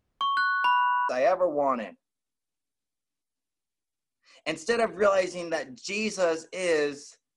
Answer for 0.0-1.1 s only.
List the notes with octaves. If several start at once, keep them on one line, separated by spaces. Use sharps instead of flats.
C#6
F#6
B5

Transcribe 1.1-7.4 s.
I ever wanted. Instead of realizing that Jesus is